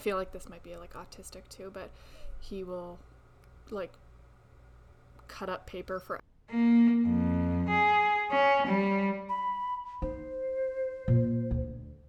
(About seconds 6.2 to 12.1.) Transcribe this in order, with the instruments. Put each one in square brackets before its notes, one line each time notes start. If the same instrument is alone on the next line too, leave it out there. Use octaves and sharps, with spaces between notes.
[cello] A#3
F2
G#4
C#4
G3
[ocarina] B5
[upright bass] D#4 [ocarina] C5
[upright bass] A#2
D2